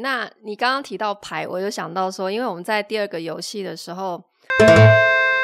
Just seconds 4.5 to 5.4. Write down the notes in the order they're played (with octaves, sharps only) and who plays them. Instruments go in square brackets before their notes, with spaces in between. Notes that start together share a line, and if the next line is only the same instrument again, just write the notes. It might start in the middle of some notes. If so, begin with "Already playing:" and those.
Already playing: [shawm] C5
[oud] A3
E3
A2